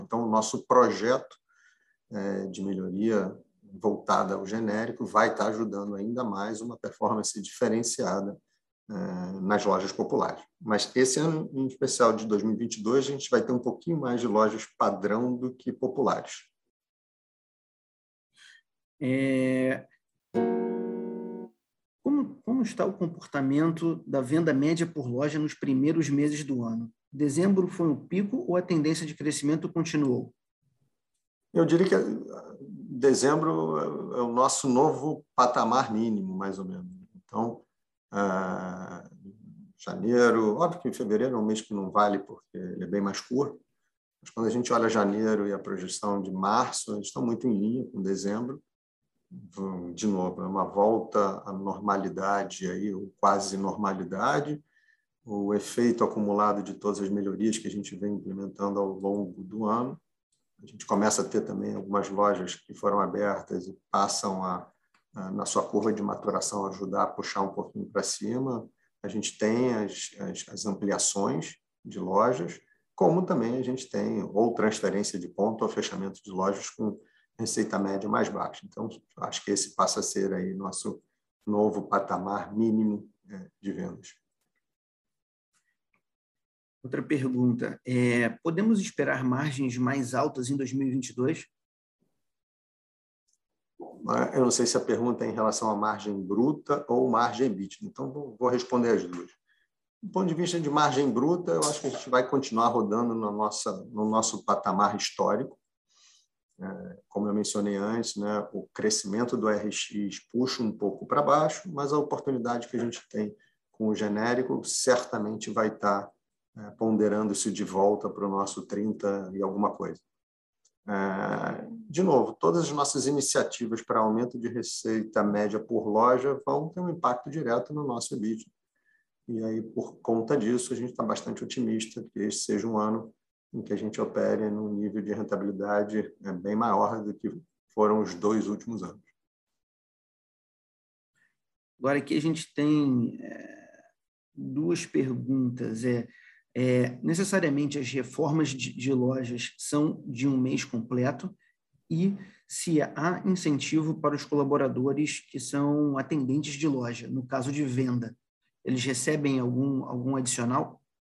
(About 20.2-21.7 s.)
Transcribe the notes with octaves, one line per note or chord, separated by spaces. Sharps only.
F#3 G3 A#3 C4 D#4 F#4